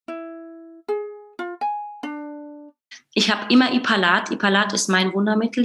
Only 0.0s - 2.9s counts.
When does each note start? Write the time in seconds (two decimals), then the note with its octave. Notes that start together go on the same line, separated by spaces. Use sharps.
0.08 E4
0.88 G#4
1.39 F4
1.61 G#5
2.03 D4